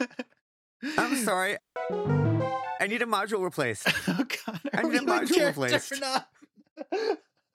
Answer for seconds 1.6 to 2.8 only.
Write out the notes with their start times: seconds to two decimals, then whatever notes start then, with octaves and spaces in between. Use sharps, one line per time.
1.76 B4 E5 F#5
1.90 F#3 G#4
2.05 G2 D3 B3 A#4
2.23 A2 D#3 E4
2.40 C5 G5 C6
2.63 F#5 A5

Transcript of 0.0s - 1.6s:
I'm sorry.